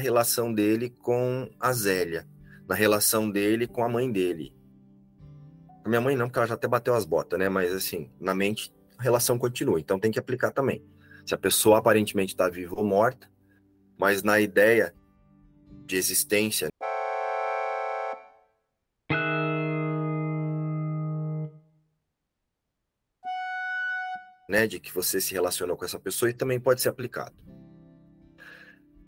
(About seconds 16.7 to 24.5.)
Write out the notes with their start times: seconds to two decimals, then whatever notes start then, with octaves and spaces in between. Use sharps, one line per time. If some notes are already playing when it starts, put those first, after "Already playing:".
16.82 A4 C5 C#5 E5 F#5 G5
19.10 D#3 G#4 E5 F#6
23.26 F#5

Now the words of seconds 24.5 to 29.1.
né, de que você se relacionou com essa pessoa, e também pode ser aplicado.